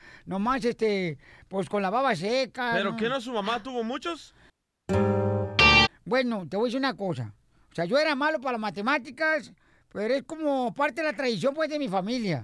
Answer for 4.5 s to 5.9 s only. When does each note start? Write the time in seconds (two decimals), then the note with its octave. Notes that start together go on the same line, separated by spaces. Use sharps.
4.89 G#2 G3
5.60 D2 A#2 G4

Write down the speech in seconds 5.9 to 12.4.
Bueno, te voy a decir una cosa. O sea, yo era malo para las matemáticas, pero es como parte de la tradición, pues, de mi familia.